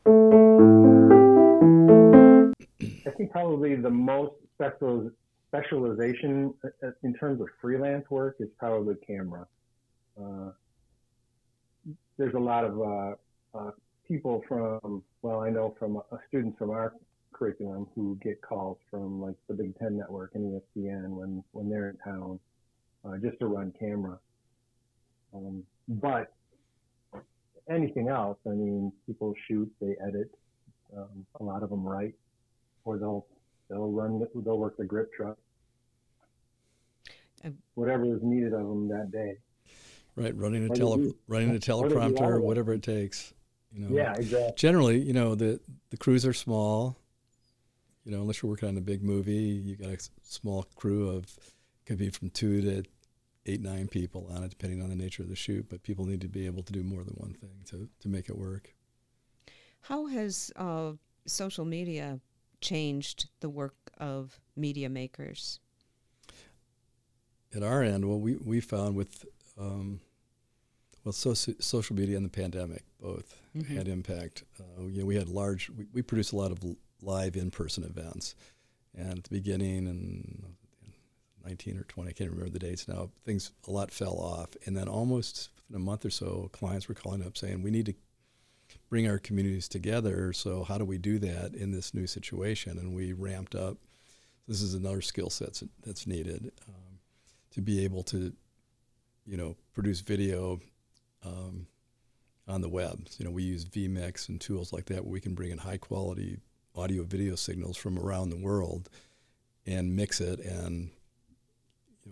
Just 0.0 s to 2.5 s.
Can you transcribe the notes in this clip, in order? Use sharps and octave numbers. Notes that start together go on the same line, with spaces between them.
A3
A3
A2
C4
G4
E4
E3
A3
C4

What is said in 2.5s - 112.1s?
I think probably the most special, specialization uh, uh, in terms of freelance work is probably camera. Uh, there's a lot of uh, uh, people from, well, I know from uh, students from our curriculum who get calls from like the Big Ten Network and ESPN when, when they're in town just to run camera. Um, but anything else, I mean, people shoot, they edit, um, a lot of them write or they'll they'll run they'll work the grip truck, whatever is needed of them that day. Right, running a tele running a teleprompter, whatever it takes. You know, yeah, exactly. Generally, you know the the crews are small. You know, unless you're working on a big movie, you got a small crew of could be from two to eight nine people on it, depending on the nature of the shoot. But people need to be able to do more than one thing to to make it work. How has uh, social media changed the work of media makers? At our end, well, we, we found with um, well, so, social media and the pandemic both mm-hmm. had impact. Uh, you know, we had large. We, we produced a lot of live in-person events, and at the beginning in 19 or 20, I can't remember the dates now. Things a lot fell off, and then almost in a month or so, clients were calling up saying, "We need to bring our communities together. So how do we do that in this new situation? And we ramped up. This is another skill set that's needed um, to be able to, you know, produce video um, on the web. You know, we use vMix and tools like that where we can bring in high quality audio video signals from around the world and mix it and you